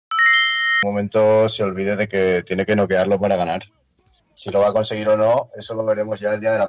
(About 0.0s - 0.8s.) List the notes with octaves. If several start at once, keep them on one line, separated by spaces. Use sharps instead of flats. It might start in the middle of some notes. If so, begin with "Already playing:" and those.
E6
A#6
C7
G7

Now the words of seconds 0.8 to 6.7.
momento se olvide de que tiene que noquearlo para ganar. Si lo va a conseguir o no, eso lo veremos ya el día de la